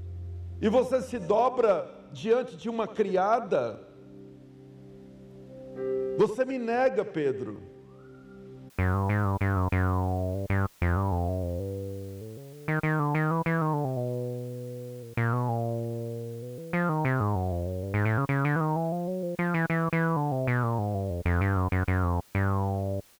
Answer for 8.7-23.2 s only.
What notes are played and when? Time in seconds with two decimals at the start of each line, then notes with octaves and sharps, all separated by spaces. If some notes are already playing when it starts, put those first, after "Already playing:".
8.79 F#2
8.94 G2
9.09 G#2
9.25 G2
9.41 G2
9.56 F#2
9.72 F#2
10.34 G2
10.50 G2
10.82 F2
10.97 G2
11.12 F2
11.28 F#2
11.43 F2
11.59 G2
12.21 A2
12.37 C#3
12.53 D3
12.68 D#3
12.83 D#3
12.99 D3
13.15 D#3
13.31 E3
13.46 E3
13.61 D#3
13.73 D3
13.85 C3
13.96 B2
15.02 A#2
15.17 A#2
15.33 B2
15.49 A#2
16.42 B2
16.58 E3
16.73 F3
16.89 D#3
17.05 C3
17.20 G#2
17.35 F#2
17.51 F2
17.66 F#2
17.83 G2
17.94 G#2
18.05 A2
18.18 C#3
18.29 C#3
18.45 D3
18.56 E3
18.61 D#3
18.76 E3
18.92 F3
19.07 F#3
19.23 F3
19.39 F3
19.54 E3
19.70 E3
19.93 E3
20.16 D3
20.32 C3
20.47 B2
20.63 A#2
20.79 G#2
20.94 G2
21.10 F2
21.25 F2
21.41 G2
21.56 F#2
21.72 F#2
21.88 F#2
22.03 F2
22.35 G2